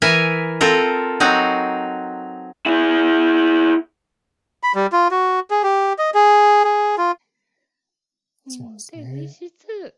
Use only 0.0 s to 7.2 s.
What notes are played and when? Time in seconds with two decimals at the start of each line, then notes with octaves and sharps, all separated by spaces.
0.02 E3 A#4 E5 G#5
0.61 C4 F4 A4 A#4
1.20 F#3 C4 D#4 F#4
2.66 E4 G#4
4.63 B5
4.75 G3
4.92 F4
5.11 F#4
5.50 G#4
5.63 G4
5.98 D#5
6.14 G#4
6.64 G#4
6.98 F4